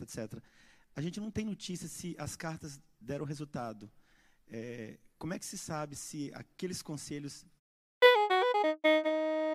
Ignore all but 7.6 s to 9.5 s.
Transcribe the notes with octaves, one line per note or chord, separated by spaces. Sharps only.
B4
G#4
F#4
B4
G#4
D#4
D#4
D#4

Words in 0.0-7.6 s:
etc, a gente não tem notícia se as cartas deram resultado. É, como é que se sabe se aqueles conselhos